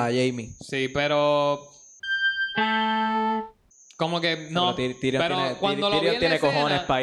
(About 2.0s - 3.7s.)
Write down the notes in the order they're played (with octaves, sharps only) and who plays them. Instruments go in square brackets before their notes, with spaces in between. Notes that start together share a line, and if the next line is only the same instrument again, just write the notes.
[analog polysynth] G6
[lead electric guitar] A3 [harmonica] A4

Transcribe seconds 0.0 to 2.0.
A Jamie. Sí, pero